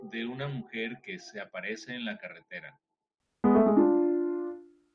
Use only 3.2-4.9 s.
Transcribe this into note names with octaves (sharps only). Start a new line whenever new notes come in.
G#3 B3
A3
G#3
D4 F4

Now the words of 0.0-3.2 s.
de una mujer que se aparece en la carretera